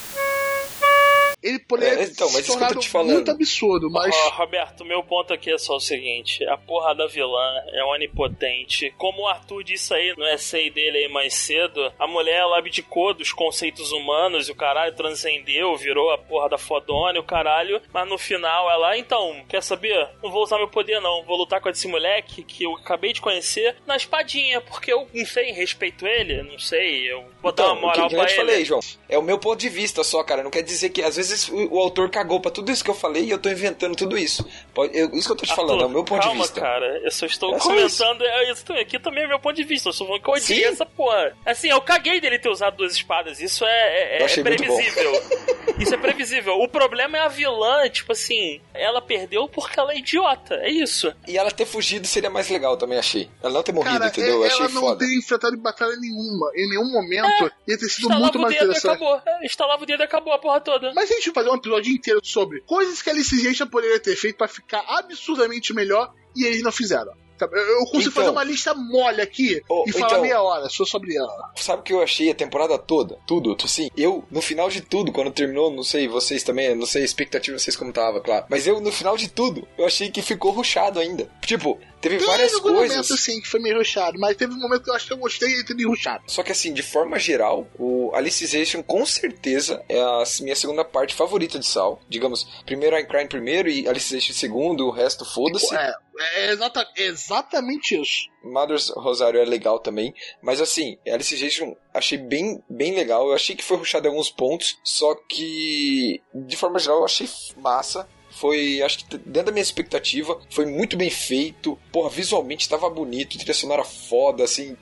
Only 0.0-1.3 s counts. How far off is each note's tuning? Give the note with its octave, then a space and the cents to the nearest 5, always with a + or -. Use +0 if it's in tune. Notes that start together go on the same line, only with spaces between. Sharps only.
C#5 -5
C#5 +45